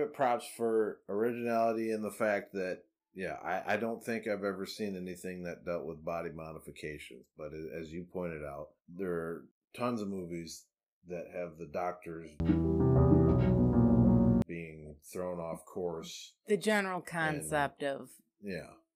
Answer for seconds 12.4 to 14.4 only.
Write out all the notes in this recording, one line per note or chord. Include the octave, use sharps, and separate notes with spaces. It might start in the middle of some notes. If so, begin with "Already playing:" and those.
Already playing: E2
E3
G3
C3
E2
E3
B1
F#3
B3
A#2
B1
F#3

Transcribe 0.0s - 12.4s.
it props for originality and the fact that yeah, I I don't think I've ever seen anything that dealt with body modifications, but as you pointed out, there are tons of movies that have the doctors